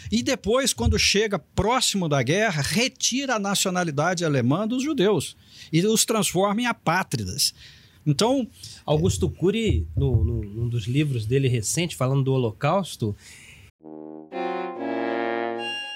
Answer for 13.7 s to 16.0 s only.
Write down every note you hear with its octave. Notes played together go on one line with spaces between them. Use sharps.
D#2
F#3 C4 F4
A#2 C#4 E4
G#5 F7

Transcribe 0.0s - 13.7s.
e depois, quando chega próximo da guerra, retira a nacionalidade alemã dos judeus e os transforma em apátridas. Então, Augusto Cury, no, no, num dos livros dele recente, falando do Holocausto,